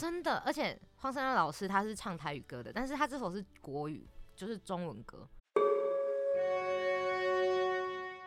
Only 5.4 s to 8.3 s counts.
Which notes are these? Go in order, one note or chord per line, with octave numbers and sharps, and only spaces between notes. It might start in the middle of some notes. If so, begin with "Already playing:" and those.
G#4 C#5
F#4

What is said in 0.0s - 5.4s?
真的，而且荒山亮老师他是唱台语歌的，但是他这首是国语，就是中文歌。